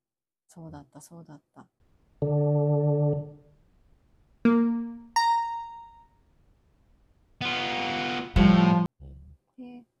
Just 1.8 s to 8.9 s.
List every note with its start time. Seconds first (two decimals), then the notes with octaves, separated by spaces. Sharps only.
2.22 D3
4.45 A#3
5.16 A#5
7.41 B3 F4
8.36 A2 F3 G3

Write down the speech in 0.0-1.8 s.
そうだったそうだった。